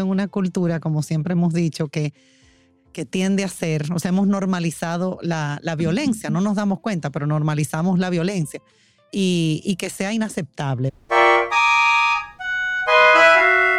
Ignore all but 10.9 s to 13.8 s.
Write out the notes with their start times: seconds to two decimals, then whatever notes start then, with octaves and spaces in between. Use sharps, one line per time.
11.11 F4 A#4 D5 E5 G5 C#6
11.51 G#5 A#5 D6 D#6
12.40 F#5
12.87 B4 D#5 G#5 C6
13.15 E4 E5 G#5 B5 E6 F#6
13.35 F#4 E5 F5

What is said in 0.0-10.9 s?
en una cultura, como siempre hemos dicho, que que tiende a ser, o sea, hemos normalizado la, violencia, no nos damos cuenta, pero normalizamos la violencia. Y, que sea inaceptable,